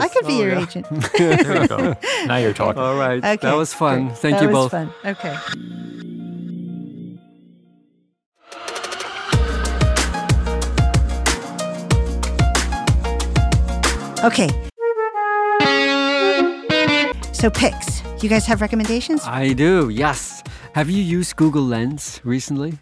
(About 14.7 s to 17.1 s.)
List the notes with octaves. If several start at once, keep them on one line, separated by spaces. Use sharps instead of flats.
A#4
A4
G#4
D4
C#4
G4
F4
A#4
D#4 B4
D4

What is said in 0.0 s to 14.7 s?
I could be Oh, your yeah. agent. There you go. Now you're talking. All right. Okay, that was fun. great. Thank That you was both. Fun. Okay. Okay,